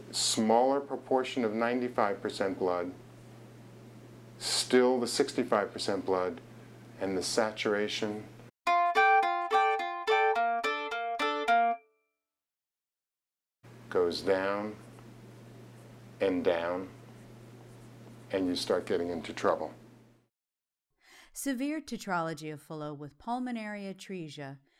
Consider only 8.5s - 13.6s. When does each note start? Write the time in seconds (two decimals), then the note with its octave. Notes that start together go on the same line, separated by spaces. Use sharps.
8.67 F4
8.95 A4 D5 G5
9.23 F4
9.51 A4 D5 G5
9.79 F4
10.07 A4 D5 G5
10.35 A#3
10.64 D4 A4
10.91 A#3
11.19 D4 A4
11.48 A#3